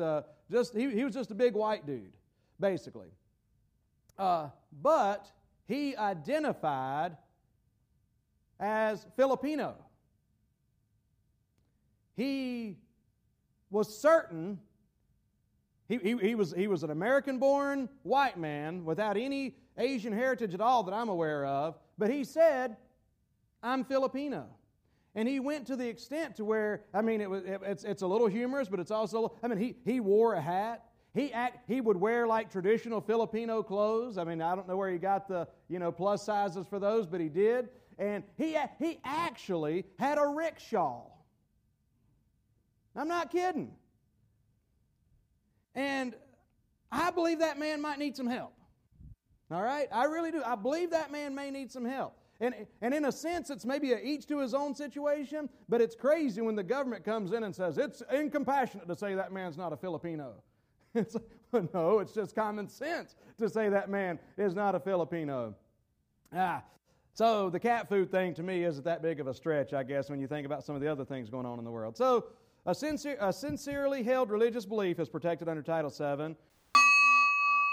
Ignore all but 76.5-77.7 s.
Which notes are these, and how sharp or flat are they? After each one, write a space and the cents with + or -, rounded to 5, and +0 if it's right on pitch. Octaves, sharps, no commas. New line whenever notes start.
D6 -30